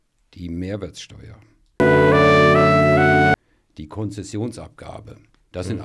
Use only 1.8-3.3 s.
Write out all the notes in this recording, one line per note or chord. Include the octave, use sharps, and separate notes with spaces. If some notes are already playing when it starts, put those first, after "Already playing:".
Already playing: F#2 D3 F#3 A3 B4
D5
E5
F#5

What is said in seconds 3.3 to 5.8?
die Konzessionsabgabe, das sind mhm.